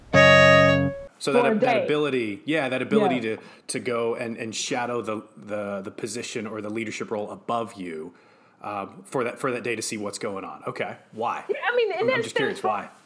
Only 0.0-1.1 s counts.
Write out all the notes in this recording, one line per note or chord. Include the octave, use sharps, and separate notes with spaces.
F#2 C#3 C#5 D#5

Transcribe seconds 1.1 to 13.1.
So that, that ability, yeah, that ability yeah. to to go and, and shadow the, the the position or the leadership role above you um, for that for that day to see what's going on. Okay, why? Yeah, I mean, and I'm, I'm just curious from, why.